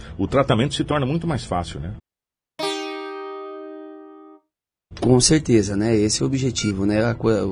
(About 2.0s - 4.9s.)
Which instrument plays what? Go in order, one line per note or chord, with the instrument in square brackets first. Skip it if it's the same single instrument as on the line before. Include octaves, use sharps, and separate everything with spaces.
[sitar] D#4 G4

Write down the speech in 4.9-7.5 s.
Com certeza, né? Esse é o objetivo, né?